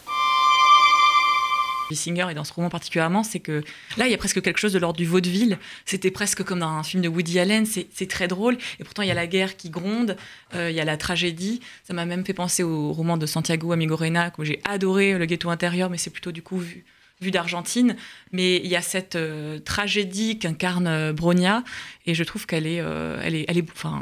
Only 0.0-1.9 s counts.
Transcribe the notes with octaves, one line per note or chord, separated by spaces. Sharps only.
C6 D6